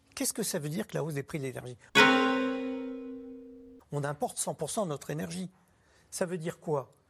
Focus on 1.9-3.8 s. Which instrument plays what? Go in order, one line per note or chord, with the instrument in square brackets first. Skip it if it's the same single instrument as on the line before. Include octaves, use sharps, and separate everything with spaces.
[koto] C4 A#4 B4 C#5